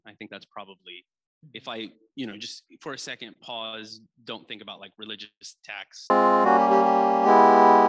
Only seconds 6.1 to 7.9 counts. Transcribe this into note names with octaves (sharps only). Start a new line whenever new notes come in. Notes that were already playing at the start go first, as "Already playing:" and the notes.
Already playing: G#3 C4 F4
G3 A#3 C#4 F#4
G4
G4
G4
G#3 B3 E4